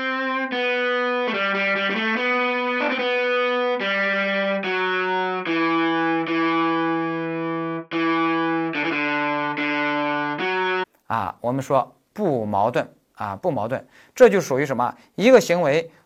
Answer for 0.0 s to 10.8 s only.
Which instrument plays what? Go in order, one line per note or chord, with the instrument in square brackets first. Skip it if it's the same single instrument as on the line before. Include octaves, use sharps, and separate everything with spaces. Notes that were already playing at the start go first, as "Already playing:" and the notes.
Already playing: [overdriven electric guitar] C4
B3
A3
G3
G3
G3
G3
A3
B3
D4
C4
B3
G3
F#3
E3
E3
E3
D3
E3
D3
D3
F#3